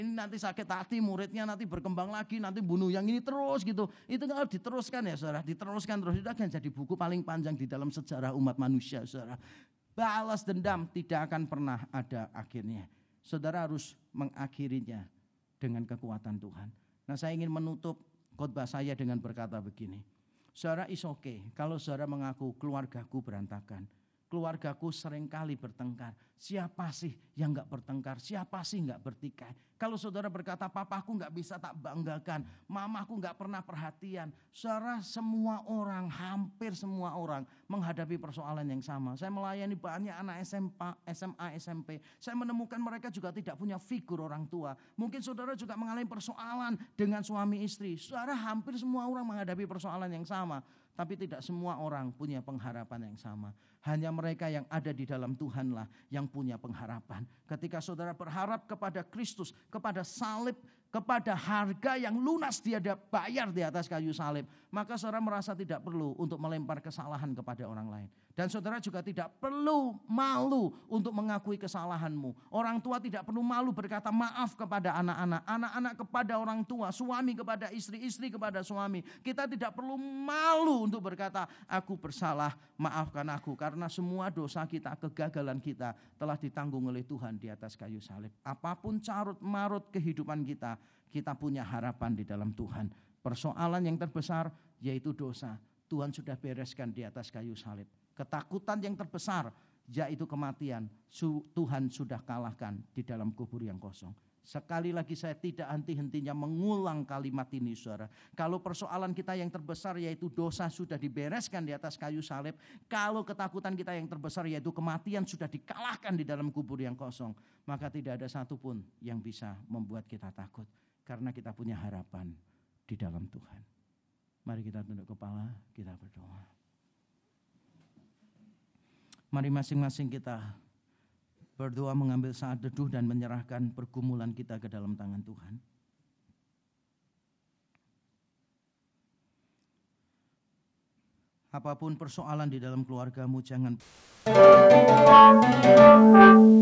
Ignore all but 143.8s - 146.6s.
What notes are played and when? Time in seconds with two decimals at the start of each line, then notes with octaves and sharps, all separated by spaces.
144.26 A3
144.35 G3 B3 D5
144.44 C#4
144.52 G3 B3
144.70 B3 D4
144.88 A3 C#4
144.97 D4
145.06 A3 C#4 C#5
145.42 B3
145.52 C#4
145.63 G3 B3
145.77 A3 C#4 D5
146.13 G4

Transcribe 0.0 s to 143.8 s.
ini nanti sakit hati, muridnya nanti berkembang lagi, nanti bunuh yang ini terus gitu. Itu kalau diteruskan ya saudara, diteruskan terus. Itu akan jadi buku paling panjang di dalam sejarah umat manusia saudara. Balas dendam tidak akan pernah ada akhirnya. Saudara harus mengakhirinya dengan kekuatan Tuhan. Nah saya ingin menutup khotbah saya dengan berkata begini. Saudara is okay kalau saudara mengaku keluargaku berantakan keluargaku sering kali bertengkar. Siapa sih yang nggak bertengkar? Siapa sih nggak bertikai? Kalau saudara berkata, papaku nggak bisa tak banggakan, mamaku nggak pernah perhatian. Saudara semua orang, hampir semua orang menghadapi persoalan yang sama. Saya melayani banyak anak SMA, SMA, SMP. Saya menemukan mereka juga tidak punya figur orang tua. Mungkin saudara juga mengalami persoalan dengan suami istri. Saudara hampir semua orang menghadapi persoalan yang sama. Tapi tidak semua orang punya pengharapan yang sama. Hanya mereka yang ada di dalam Tuhanlah yang punya pengharapan. Ketika saudara berharap kepada Kristus, kepada salib, kepada harga yang lunas dia bayar di atas kayu salib, maka saudara merasa tidak perlu untuk melempar kesalahan kepada orang lain. Dan saudara juga tidak perlu malu untuk mengakui kesalahanmu. Orang tua tidak perlu malu berkata maaf kepada anak-anak, anak-anak kepada orang tua, suami kepada istri, istri kepada suami. Kita tidak perlu malu untuk berkata aku bersalah, maafkan aku karena semua dosa kita, kegagalan kita telah ditanggung oleh Tuhan di atas kayu salib. Apa pun carut marut kehidupan kita, punya harapan di dalam Tuhan. Persoalan yang terbesar yaitu dosa. Tuhan sudah bereskan di atas kayu salib. Ketakutan yang terbesar yaitu kematian. Tuhan sudah kalahkan di dalam kubur yang kosong. Sekali lagi saya tidak henti-hentinya mengulang kalimat ini saudara. Kalau persoalan kita yang terbesar yaitu dosa sudah dibereskan di atas kayu salib. Kalau ketakutan kita yang terbesar yaitu kematian sudah dikalahkan di dalam kubur yang kosong. Maka tidak ada satupun yang bisa membuat kita takut. Karena kita punya harapan di dalam Tuhan. Mari kita tunduk kepala, kita berdoa. Mari masing-masing kita berdoa mengambil saat teduh dan menyerahkan pergumulan kita ke dalam tangan Tuhan. Apa pun persoalan di dalam keluargamu, jangan